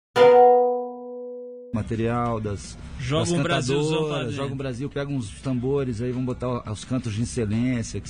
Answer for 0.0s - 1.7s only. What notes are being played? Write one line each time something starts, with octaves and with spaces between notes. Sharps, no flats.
B3 A#4 F5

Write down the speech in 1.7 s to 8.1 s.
material, das, Joga das um cantadoras, joga um Brasil, pega uns tambores, aí vamos botar os cantos de excelência, que